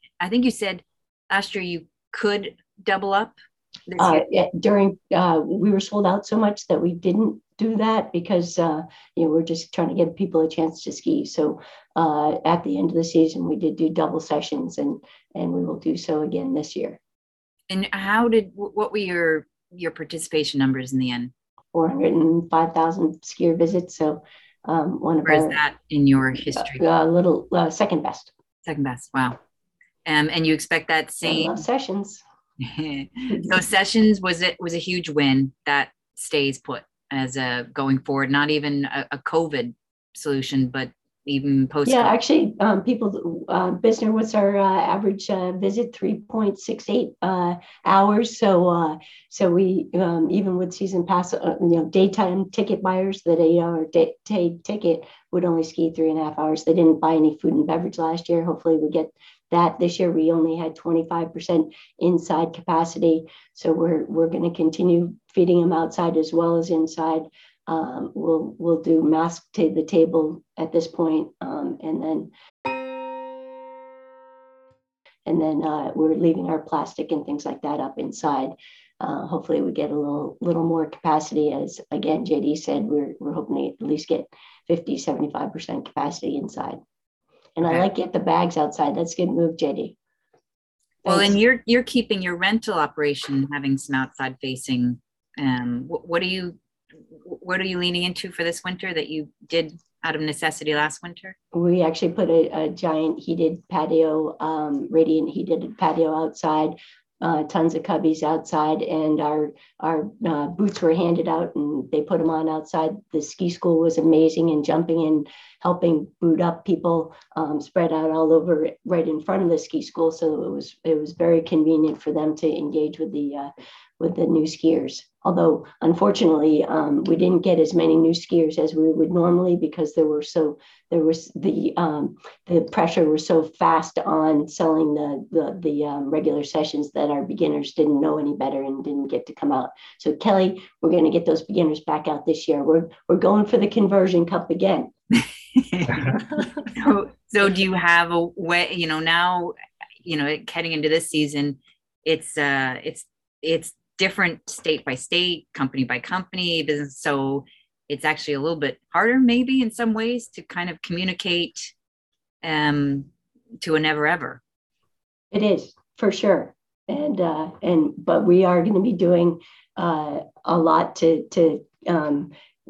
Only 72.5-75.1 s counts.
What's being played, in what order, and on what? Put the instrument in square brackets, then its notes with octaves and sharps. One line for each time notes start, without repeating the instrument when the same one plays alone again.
[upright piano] C4 A#5 D#7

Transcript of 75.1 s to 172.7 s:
and then uh, we're leaving our plastic and things like that up inside. Uh, hopefully, we get a little little more capacity. As again, JD said, we're we're hoping to at least get 50, 75 percent capacity inside. And okay. I like get the bags outside. That's good move, JD. Well, and you're you're keeping your rental operation having some outside facing. Um, what, what are you what are you leaning into for this winter that you did out of necessity last winter? We actually put a, a giant heated patio, um, radiant heated patio outside. Uh, tons of cubbies outside, and our our uh, boots were handed out, and they put them on outside. The ski school was amazing, and jumping and helping boot up people, um, spread out all over right in front of the ski school. So it was it was very convenient for them to engage with the uh, with the new skiers. Although unfortunately, um, we didn't get as many new skiers as we would normally because there were so there was the um, the pressure was so fast on selling the the, the um, regular sessions that our beginners didn't know any better and didn't get to come out. So Kelly, we're going to get those beginners back out this year. We're we're going for the conversion cup again. so, so do you have a way? You know now, you know, heading into this season, it's uh, it's it's different state by state, company by company, business. So it's actually a little bit harder, maybe in some ways, to kind of communicate um, to a never ever. It is for sure, and uh, and but we are going to be doing uh, a lot to to um,